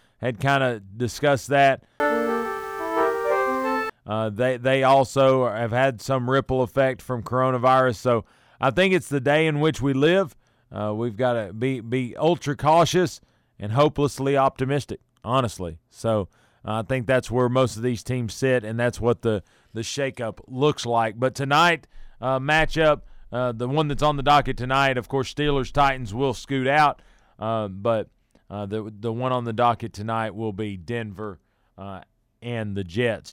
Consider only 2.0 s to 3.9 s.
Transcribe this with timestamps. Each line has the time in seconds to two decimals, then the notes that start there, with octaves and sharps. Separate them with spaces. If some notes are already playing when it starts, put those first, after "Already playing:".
Already playing: D4 A4
2.10 A#3
2.28 G4
2.44 G4
2.62 G4
2.79 E4
2.96 G4 A#4
3.13 G4
3.25 D5
3.29 G4 C5
3.47 C4
3.64 A4 A5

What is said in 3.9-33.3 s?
Uh, they they also have had some ripple effect from coronavirus. So I think it's the day in which we live. Uh, we've got to be be ultra cautious and hopelessly optimistic. Honestly, so uh, I think that's where most of these teams sit, and that's what the the shakeup looks like. But tonight uh, matchup, uh, the one that's on the docket tonight, of course, Steelers Titans will scoot out. Uh, but the the one on the docket tonight will be Denver uh, and the Jets.